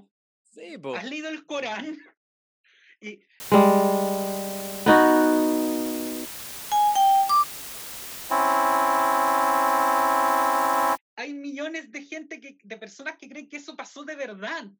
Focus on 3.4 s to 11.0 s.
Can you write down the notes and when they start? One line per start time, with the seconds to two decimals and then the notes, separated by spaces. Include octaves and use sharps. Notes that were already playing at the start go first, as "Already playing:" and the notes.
3.52 G3 G#3
4.86 B3 D#4 F#4
6.72 G#5
6.96 G5
7.29 D6
8.30 C4 C#4 E4